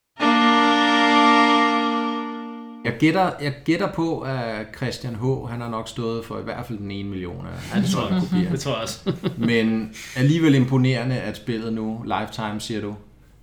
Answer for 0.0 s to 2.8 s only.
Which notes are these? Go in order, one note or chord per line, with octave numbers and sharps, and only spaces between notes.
A#3 D4 A#4